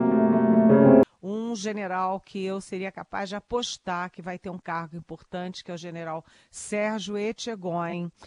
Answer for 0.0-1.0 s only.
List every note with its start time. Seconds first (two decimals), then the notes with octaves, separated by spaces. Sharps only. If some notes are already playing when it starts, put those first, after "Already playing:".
Already playing: C3 F#3 A3 A#3
0.11 A3
0.32 A3
0.53 A3
0.69 C#3 C#4
0.84 C3 C4